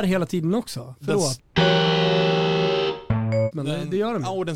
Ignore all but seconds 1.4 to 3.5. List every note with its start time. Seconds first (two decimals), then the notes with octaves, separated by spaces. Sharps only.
1.57 E3 F#3 F#4 G4 A#4 C#5
3.10 A2
3.32 C#5